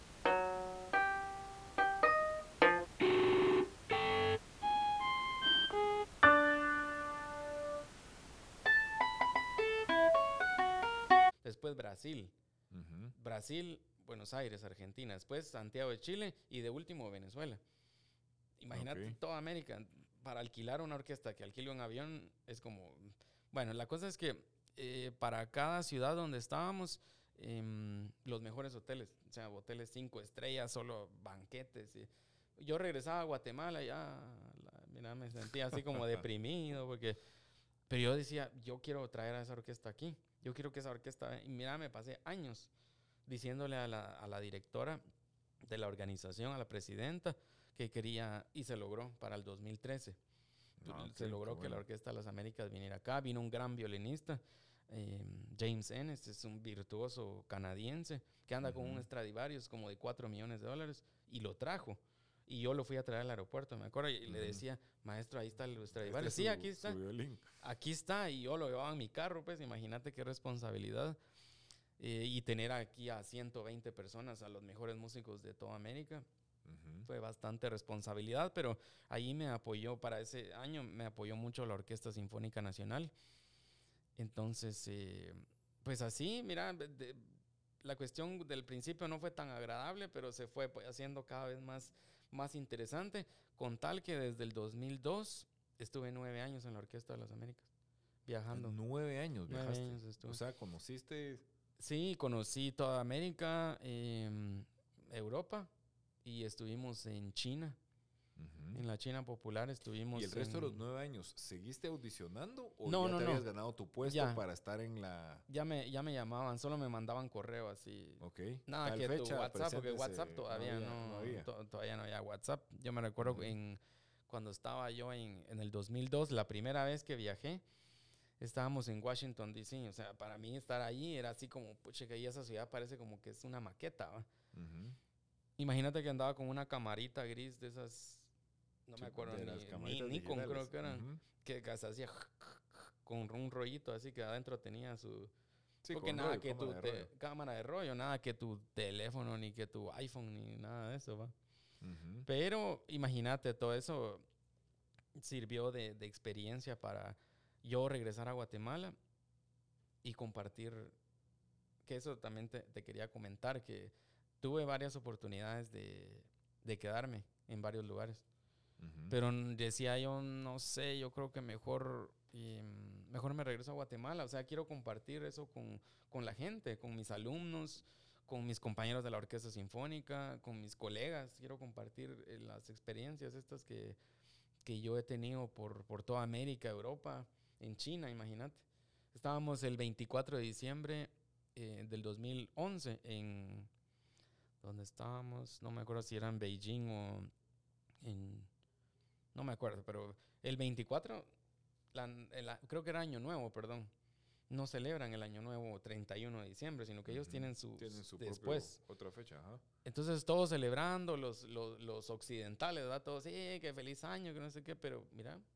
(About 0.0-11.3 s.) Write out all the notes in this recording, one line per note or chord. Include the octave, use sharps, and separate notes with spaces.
F#3
G4
G4
D#5
F3
D4 F#4 G4
A4 G5
G#5
C6
G6
G#4
D4 D6 F#6 A6
A5
B5
B5
B5
A4
E4
C#5
F#5
F#4
A#4
F#4